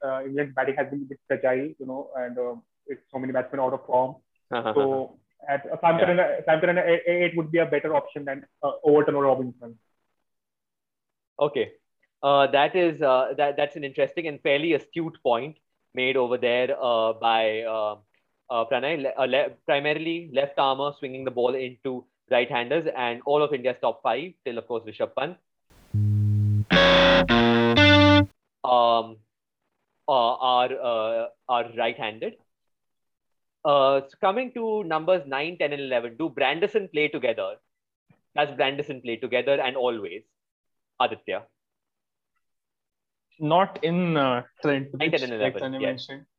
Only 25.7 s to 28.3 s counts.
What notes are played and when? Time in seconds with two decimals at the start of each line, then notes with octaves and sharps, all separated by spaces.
25.94 G#2
26.72 F#1 F2 C#5
27.30 A#2
27.77 G2 D4